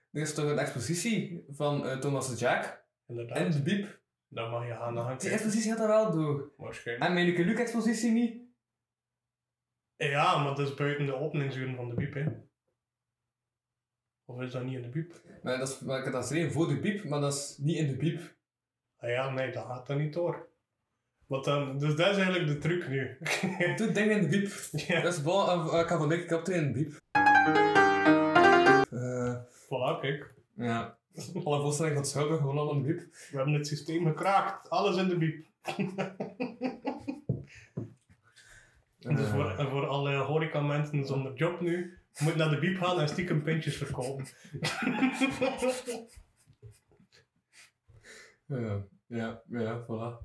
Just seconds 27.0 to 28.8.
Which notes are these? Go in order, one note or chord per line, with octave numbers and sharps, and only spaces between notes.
G2 G#5
G#5
G5
D#3
G#4
G2 G4
D#3 D#4
F2 F4
G4
F4
C#3 G4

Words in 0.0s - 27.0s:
Er is toch een expositie van uh, Thomas de Jack inderdaad. en de Biep. Dan mag je gaan naar gaan Die expositie gaat er wel door. Waarschijnlijk. En mijn Luc expositie niet. Ja, maar dat is buiten de openingsuren van de biep, hè. Of is dat niet in de biep? Maar dat is, maar ik had dat geschreven voor de Biep, maar dat is niet in de Biep. Ah ja, nee, dat gaat dan niet door. Wat dan, dus dat is eigenlijk de truc nu. Doe dingen in de Biep. ja, Dat is bon, uh, ik ga van ik op in de Biep.